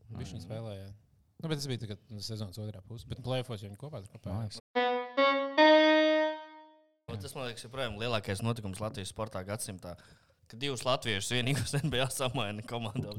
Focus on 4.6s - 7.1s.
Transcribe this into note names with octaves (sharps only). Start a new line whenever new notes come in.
B3
C#4
D#4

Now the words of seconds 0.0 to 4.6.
viņš viņu spēlēja. Nu, bet tas bija tagad, nu, sezonas otrā pusē. Bet jau viņi kopā kopā. Mājas.